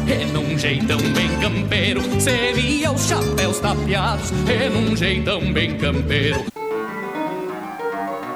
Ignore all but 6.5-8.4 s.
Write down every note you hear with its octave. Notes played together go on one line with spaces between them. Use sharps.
A4
A2
G3
B3
D#4
F#3
G#2
G5
A#4
G2
C#5
B2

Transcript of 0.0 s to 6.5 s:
e num jeitão bem campeiro, se via os chapéus tapeados, e num jeitão bem campeiro,